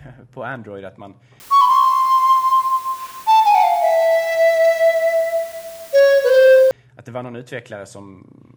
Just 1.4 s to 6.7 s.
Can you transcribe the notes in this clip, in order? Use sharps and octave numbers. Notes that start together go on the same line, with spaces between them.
C#6
B5
C6
A5
G#5
F#5
F5
E5
C#5
B4
C5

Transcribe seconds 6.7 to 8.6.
att det var någon utvecklare som,